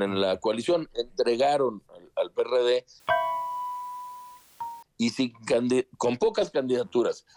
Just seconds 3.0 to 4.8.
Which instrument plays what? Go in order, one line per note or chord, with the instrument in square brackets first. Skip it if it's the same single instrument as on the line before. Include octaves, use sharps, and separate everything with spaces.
[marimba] E5 F5 G6 [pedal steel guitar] B5 C#6
[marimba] A#5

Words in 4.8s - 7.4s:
y sin con pocas candidaturas